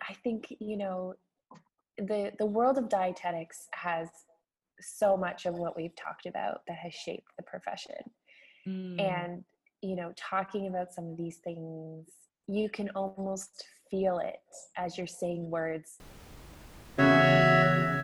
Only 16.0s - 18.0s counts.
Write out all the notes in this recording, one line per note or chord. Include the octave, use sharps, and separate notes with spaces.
E2 C#3 F#4 C#5 E5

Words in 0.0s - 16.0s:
I think you know, the the world of dietetics has so much of what we've talked about that has shaped the profession, mm. and you know, talking about some of these things, you can almost feel it as you're saying words.